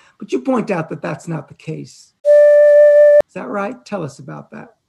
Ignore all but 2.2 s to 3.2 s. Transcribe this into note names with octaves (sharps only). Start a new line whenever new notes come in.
D5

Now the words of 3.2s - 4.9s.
Is that right? Tell us about that.